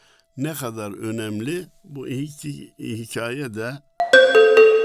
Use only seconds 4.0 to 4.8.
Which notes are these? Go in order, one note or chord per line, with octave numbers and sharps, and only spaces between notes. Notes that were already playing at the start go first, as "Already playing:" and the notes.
Already playing: F5
C5 G6
A4
A4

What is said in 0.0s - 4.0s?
ne kadar önemli bu iki hikaye de